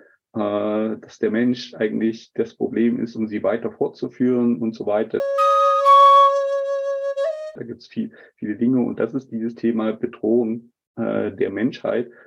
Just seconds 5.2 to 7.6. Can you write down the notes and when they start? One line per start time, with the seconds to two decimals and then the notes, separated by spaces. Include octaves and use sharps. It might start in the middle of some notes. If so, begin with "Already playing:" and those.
Already playing: C#5
5.38 D#6
5.84 C#6
7.15 C#5
7.24 E5
7.29 D#5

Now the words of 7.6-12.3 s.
Da gibt es viel, viele Dinge und das ist dieses Thema Bedrohung äh, der Menschheit.